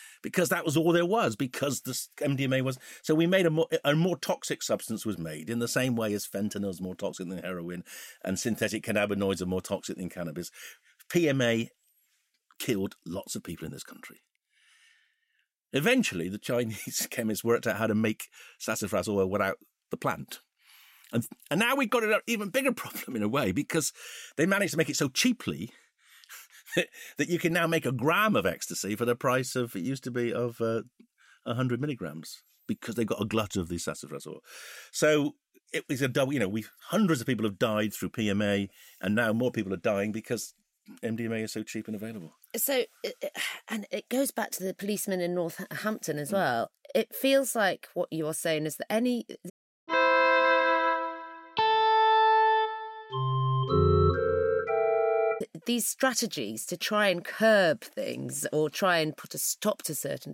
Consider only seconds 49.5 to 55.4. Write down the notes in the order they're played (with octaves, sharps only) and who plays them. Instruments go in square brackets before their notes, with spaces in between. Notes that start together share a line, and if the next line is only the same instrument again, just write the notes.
[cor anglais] E4 [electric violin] C5
[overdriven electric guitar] A4
[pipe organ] C3 C6
F2 D3 F3 F#4 G#4 E6
A4 A#4 C5
A4 A#4 E5 G5